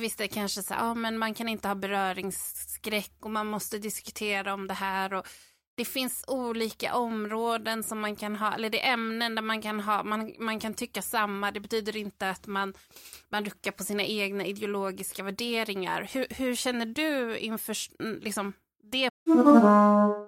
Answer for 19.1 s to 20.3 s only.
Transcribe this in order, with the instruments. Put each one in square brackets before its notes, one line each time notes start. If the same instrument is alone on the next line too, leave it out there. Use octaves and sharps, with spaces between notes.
[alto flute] E4
B3
D4
A#3
G#3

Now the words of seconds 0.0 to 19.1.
viss del kanske så ja men man kan inte ha beröringsskräck och man måste diskutera om det här och det finns olika områden som man kan ha, eller det är ämnen där man kan ha, man, man kan tycka samma. Det betyder inte att man, man ruckar på sina egna ideologiska värderingar. Hur, hur känner du inför liksom, det